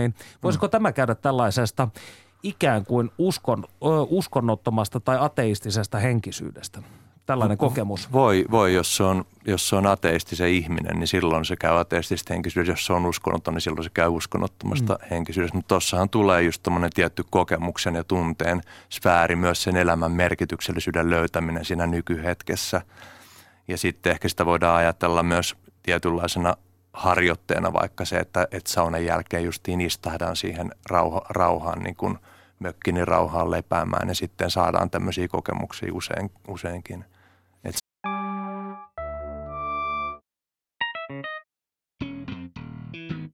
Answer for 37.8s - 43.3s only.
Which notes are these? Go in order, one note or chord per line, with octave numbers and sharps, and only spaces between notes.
G3 G#5 D6
D2 E5
D6
A#5
E5
C#3
D#5
E1 C#4
F2 C4
D#1
E3
G#1 D2 D#3 B3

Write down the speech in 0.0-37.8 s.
niin voisiko mm. tämä käydä tällaisesta ikään kuin uskon, uskonnottomasta tai ateistisesta henkisyydestä? Tällainen kokemus. Voi, voi jos, se on, jos se on ateistisen ihminen, niin silloin se käy ateistisesta henkisyydestä. Jos se on uskonnoton, niin silloin se käy uskonnottomasta mm. henkisyydestä. Mutta tossahan tulee just tämmöinen tietty kokemuksen ja tunteen sfääri, myös sen elämän merkityksellisyyden löytäminen siinä nykyhetkessä. Ja sitten ehkä sitä voidaan ajatella myös tietynlaisena harjoitteena vaikka se, että, että saunan jälkeen justiin istahdan siihen rauha, rauhaan, niin kuin mökkini rauhaan lepäämään ja sitten saadaan tämmöisiä kokemuksia usein, useinkin. Että